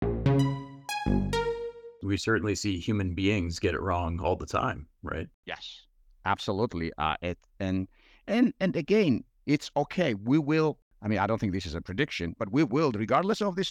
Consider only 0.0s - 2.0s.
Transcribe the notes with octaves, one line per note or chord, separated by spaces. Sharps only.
A#1
C#3
B5
G#5
G1
A#4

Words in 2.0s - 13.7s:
we certainly see human beings get it wrong all the time, right? Yes, absolutely. Uh, it and and and again, it's okay. We will. I mean, I don't think this is a prediction, but we will, regardless of these